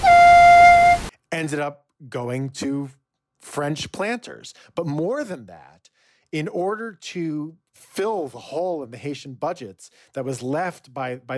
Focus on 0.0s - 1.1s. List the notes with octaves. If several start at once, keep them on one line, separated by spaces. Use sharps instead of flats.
G5
F5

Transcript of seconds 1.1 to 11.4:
ended up going to French planters. But more than that, in order to fill the hole in the Haitian budgets that was left by, by